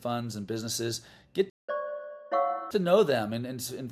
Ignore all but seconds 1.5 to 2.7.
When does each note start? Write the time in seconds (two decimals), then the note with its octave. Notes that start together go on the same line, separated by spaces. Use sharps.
1.69 C5 D5 C#6
2.32 E4 C#5 F5 F#5 C#6 E6